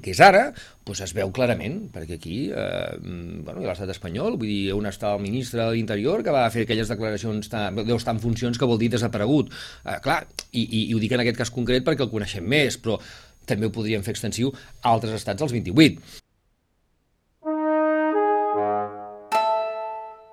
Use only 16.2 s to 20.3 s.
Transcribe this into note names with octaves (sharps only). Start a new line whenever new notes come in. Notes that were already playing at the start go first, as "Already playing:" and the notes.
D#4
G#4
G#2
A4 E5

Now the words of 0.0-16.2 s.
que és ara, doncs es veu clarament, perquè aquí, eh, mm, bueno, ha l'estat espanyol, vull dir, on està el ministre de l'Interior que va fer aquelles declaracions, tan, deu estar en funcions que vol dir desaparegut. Eh, clar, i, i, i ho dic en aquest cas concret perquè el coneixem més, però també ho podríem fer extensiu a altres estats als 28,